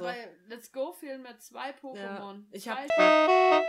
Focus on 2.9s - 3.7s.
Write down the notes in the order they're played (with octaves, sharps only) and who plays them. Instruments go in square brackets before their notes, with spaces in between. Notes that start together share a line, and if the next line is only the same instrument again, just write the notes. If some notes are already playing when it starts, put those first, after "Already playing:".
Already playing: [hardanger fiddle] E5
[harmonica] F#3 D#4
[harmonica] F#4 [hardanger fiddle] E5
[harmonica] D#4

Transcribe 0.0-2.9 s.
Bei Let's Go fehlen mir zwei Pokémon. Ja, ich habe Stück.